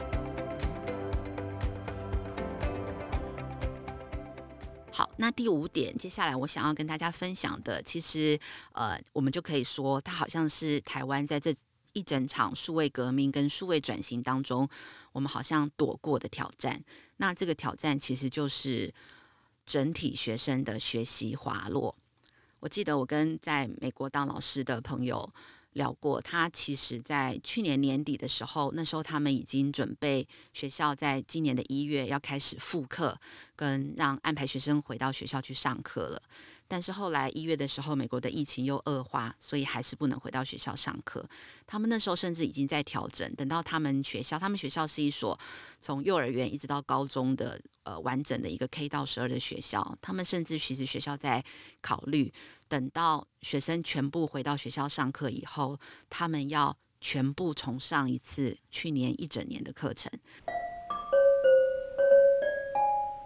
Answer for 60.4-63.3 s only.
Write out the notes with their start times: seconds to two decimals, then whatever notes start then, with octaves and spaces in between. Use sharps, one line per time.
60.48 F5
60.90 D6
61.13 C#5
61.44 C5
61.98 C#5
62.11 C#5
62.42 D5
62.75 G#5